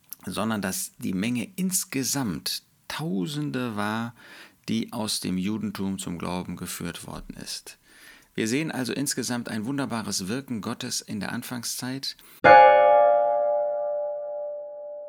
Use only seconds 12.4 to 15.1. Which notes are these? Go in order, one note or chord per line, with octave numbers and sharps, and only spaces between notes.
D5 F5 G#5 F#6 C7 C#7